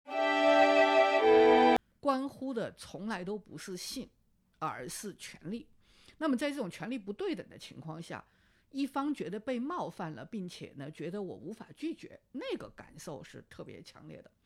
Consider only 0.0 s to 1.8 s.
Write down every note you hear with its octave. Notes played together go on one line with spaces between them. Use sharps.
D4 G4 E5 G5
B3 E4 A4 G5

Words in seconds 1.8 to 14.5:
关乎的从来都不是性，而是权利。那么在这种权利不对等的情况下，一方觉得被冒犯了，并且呢觉得我无法拒绝，那个感受是特别强烈的。